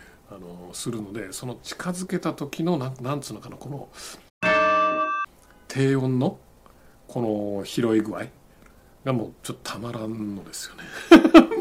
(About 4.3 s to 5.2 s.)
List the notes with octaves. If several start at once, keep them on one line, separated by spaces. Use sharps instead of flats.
F#3 D4 D#4 F#4 A4 D6 G6 E7